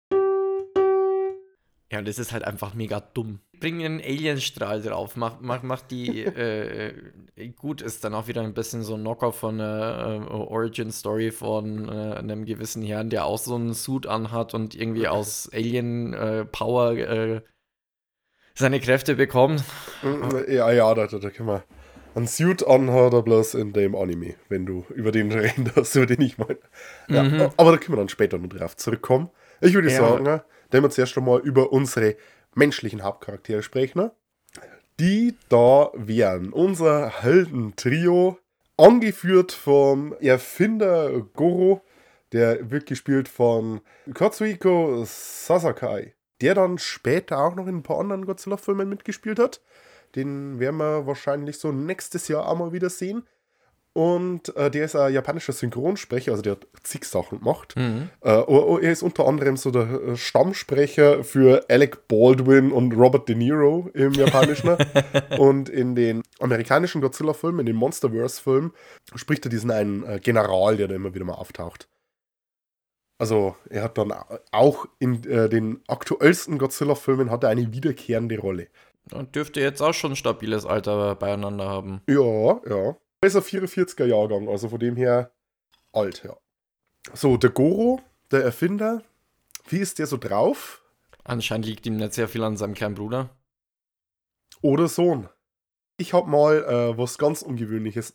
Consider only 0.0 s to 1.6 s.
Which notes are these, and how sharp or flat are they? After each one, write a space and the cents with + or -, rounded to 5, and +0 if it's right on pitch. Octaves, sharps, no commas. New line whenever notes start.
G4 -25
G4 -40